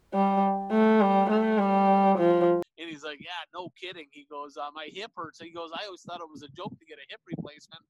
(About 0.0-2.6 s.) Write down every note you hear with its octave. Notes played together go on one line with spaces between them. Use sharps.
G3
A3
G3
A3
G3
F3